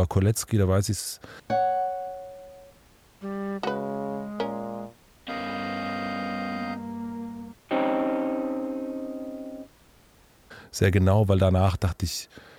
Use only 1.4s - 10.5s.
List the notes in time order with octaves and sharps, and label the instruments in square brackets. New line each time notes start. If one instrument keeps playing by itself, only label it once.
[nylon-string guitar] C#5 F#5
[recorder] G3
[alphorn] C#3 [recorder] G#3 [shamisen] F#4 B4
[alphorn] A#2 [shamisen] C#4 A#4
[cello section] G2 [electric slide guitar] B3 C#4 A#4 [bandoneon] D#5 F5 G6
[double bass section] A#3
[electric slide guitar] C4 C#4 D#4 G4